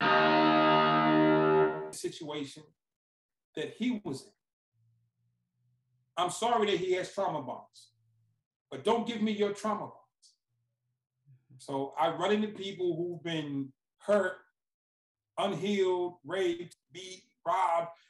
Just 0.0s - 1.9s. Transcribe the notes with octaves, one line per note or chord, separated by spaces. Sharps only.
D#2 D#4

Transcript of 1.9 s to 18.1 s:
situation that he was in. I'm sorry that he has trauma bonds, but don't give me your trauma bonds. So I run into people who've been hurt, unhealed, raped, beat, robbed,